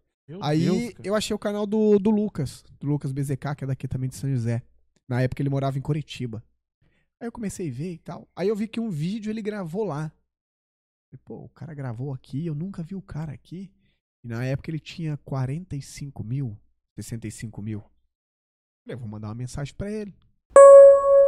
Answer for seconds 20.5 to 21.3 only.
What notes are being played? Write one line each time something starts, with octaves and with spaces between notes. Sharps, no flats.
C#5